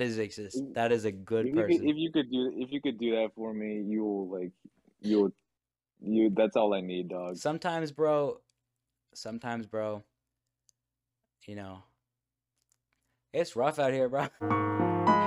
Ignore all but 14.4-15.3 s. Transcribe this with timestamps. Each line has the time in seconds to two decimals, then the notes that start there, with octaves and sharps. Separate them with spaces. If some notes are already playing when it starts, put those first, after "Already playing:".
Already playing: G#2 A#3
14.50 G#2 C#6
14.79 F3
15.07 G#3 B5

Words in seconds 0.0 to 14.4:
is exist. That is a good If you, could, person. if you could do, if you could do that for me, you will like, you'll, you. That's all I need, dog. Sometimes, bro. Sometimes, bro. You know, it's rough out here, bro.